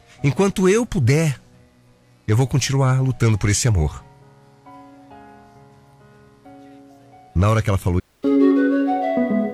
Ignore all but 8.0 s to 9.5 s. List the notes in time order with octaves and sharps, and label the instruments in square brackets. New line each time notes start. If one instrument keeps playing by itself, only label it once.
[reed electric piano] C#4 [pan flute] G#4
[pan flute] F#4
B4
C#5
F#5
E5
[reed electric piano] B3
G#3